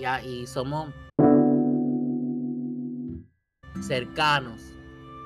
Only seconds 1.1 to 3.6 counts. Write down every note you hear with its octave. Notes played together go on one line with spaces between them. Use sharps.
D3 B3 C4 E4 F#4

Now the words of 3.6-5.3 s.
cercanos